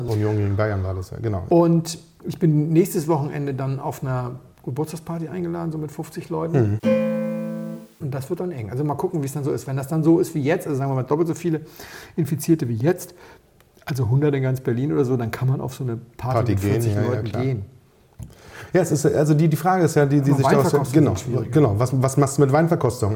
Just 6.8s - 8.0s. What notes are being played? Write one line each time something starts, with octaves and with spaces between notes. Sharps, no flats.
E3 A3 C#4 C5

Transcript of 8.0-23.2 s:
Und das wird dann eng. Also mal gucken, wie es dann so ist. Wenn das dann so ist wie jetzt, also sagen wir mal doppelt so viele Infizierte wie jetzt, also 100 in ganz Berlin oder so, dann kann man auf so eine Party, Party mit gehen, 40 ja, ja, Leuten gehen. Ja, es ist, also die, die Frage ist ja, die, die Aber sich daraus... Genau, genau was, was machst du mit Weinverkostung?